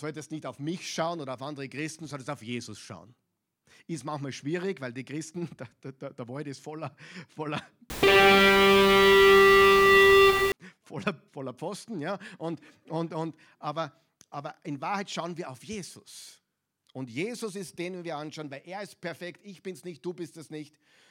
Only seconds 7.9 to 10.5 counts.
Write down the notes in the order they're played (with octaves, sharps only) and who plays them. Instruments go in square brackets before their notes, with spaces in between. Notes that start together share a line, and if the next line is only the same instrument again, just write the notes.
[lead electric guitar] G4 D5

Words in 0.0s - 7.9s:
solltest nicht auf mich schauen oder auf andere Christen, du solltest auf Jesus schauen. Ist manchmal schwierig, weil die Christen, der, der, der Wald ist voller, voller,